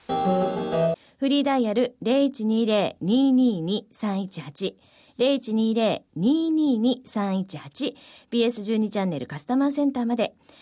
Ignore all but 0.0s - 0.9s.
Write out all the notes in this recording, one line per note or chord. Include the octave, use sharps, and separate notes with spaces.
D#2 C4
F#3
D#2
D#2
E3 D#4